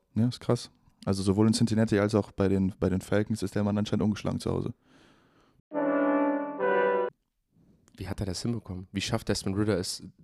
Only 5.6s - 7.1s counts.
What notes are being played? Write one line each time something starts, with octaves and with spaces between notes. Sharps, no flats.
E3 G#3 C#4 D4
G#1 F#2 F#3 G3 B4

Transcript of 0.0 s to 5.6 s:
ja, ist krass. Also sowohl in Cincinnati als auch bei den, bei den Falcons ist der Mann anscheinend ungeschlagen zu Hause.